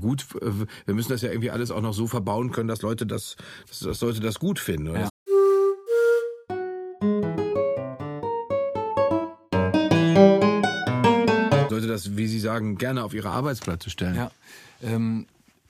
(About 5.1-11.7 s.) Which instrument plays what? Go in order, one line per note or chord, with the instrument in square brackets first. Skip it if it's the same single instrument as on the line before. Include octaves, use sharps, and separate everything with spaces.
[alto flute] G4
A#4
[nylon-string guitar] F#4
G#3
E3
G#4
C#5
C3
D3
A#4
C#5
A4
C#5
E4
[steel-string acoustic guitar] F#2
D#4
E3
G3
G#3
F#5
B2
A#3
A3
C#3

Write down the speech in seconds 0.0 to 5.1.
gut, wir müssen das ja irgendwie alles auch noch so verbauen können, dass Leute das, dass Leute das gut finden oder ja.